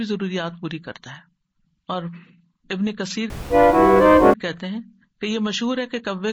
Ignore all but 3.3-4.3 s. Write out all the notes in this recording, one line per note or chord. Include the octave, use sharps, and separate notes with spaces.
D4 F4 B4
G2 E3 E4 F#4
D#4 C5 D5
F#3 G#3 A#3 C#4 D4 F#4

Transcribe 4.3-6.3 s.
کہتے ہیں کہ یہ مشہور ہے کہ کبے